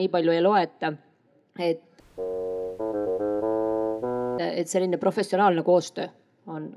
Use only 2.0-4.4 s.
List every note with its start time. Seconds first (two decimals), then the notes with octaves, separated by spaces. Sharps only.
2.17 F#2
2.79 A2
2.93 G#2
3.06 F#2
3.19 G#2
3.41 A2
4.02 B2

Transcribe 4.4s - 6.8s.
et selline professionaalne koostöö on,